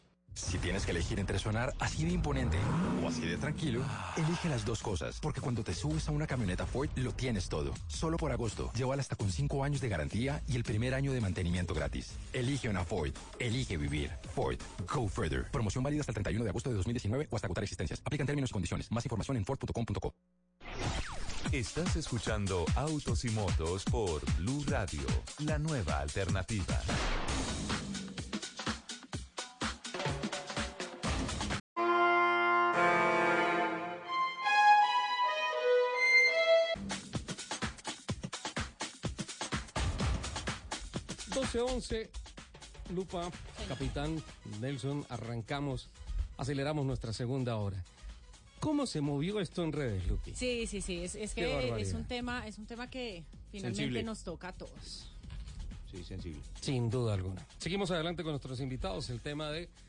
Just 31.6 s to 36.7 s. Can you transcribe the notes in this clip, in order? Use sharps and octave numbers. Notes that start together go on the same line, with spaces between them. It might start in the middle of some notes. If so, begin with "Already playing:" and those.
A#2 F4
A2 C#3 E3 F3
C6
G#5
B5
D#5
B4
C7
E5